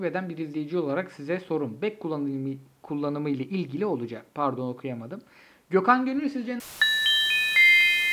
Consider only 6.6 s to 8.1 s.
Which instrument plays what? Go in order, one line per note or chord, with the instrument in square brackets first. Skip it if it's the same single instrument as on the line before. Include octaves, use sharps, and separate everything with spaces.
[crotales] A6
G7
D#7
C7
D#7